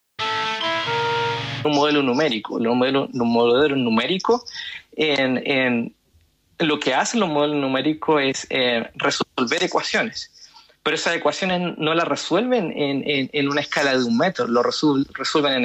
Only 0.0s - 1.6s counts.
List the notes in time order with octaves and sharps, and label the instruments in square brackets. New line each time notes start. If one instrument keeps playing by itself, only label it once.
[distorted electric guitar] A3 C#4 [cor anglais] A4
[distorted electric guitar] A3
[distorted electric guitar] A#3 C6 [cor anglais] E4
[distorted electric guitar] A#2 C#3 [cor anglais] A#4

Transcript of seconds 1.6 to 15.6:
un modelo numérico? En un modelo, un modelo numérico, en, lo que hacen los modelos numéricos es eh, resolver ecuaciones pero esas ecuaciones no las resuelven en, una escala de un metro, lo resuelven en